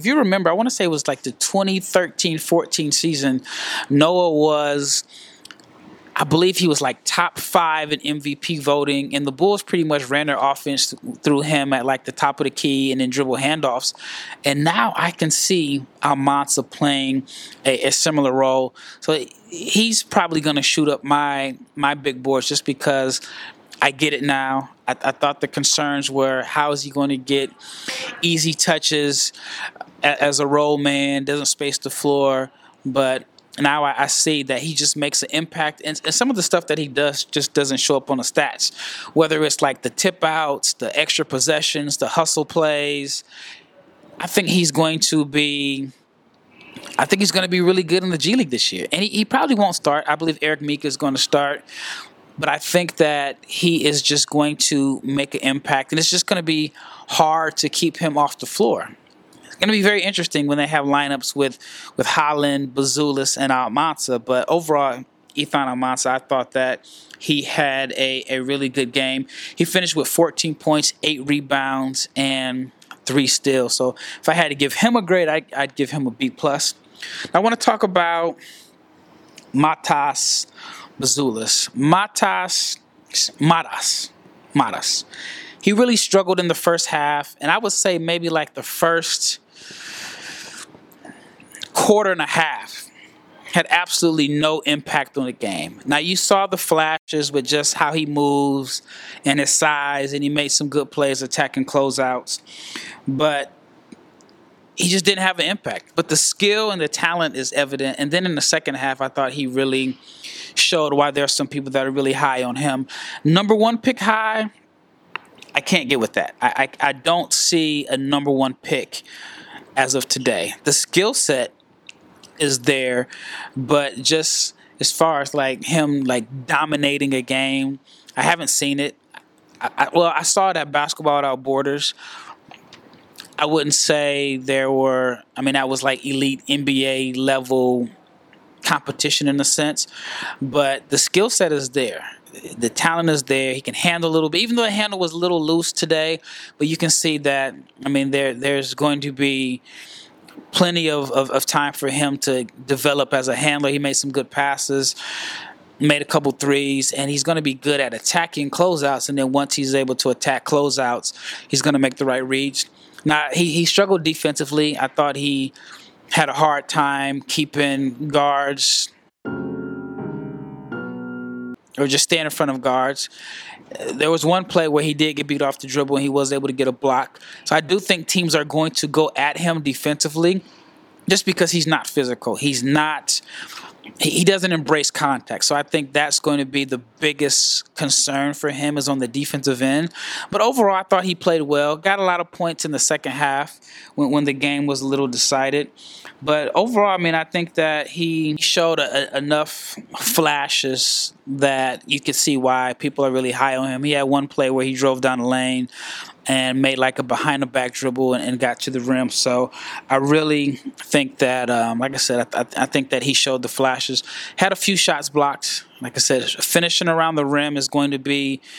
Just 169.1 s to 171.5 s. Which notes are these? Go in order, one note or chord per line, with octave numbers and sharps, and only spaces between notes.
F2 C#3 F#3 A3 C4 F6
C#2 C3 D#3 G3
B2 F#3 B3 F6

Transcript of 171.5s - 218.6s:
or just staying in front of guards. There was one play where he did get beat off the dribble and he was able to get a block. So I do think teams are going to go at him defensively just because he's not physical. He's not he doesn't embrace contact. So I think that's going to be the biggest concern for him is on the defensive end. But overall, I thought he played well. Got a lot of points in the second half when, when the game was a little decided. But overall, I mean, I think that he showed a, a, enough flashes that you could see why people are really high on him. He had one play where he drove down the lane and made like a behind the back dribble and, and, got to the rim. So I really think that, um, like I said, I, I, think that he showed the flashes. Had a few shots blocked. Like I said, finishing around the rim is going to be